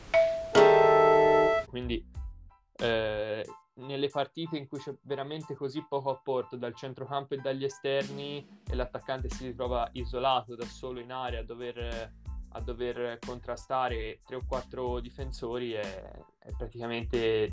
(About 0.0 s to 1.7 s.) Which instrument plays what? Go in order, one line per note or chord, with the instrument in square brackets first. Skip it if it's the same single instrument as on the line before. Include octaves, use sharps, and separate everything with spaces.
[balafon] E5
[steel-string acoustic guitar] D#3 G3 [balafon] G#4 [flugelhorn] A4 [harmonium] E5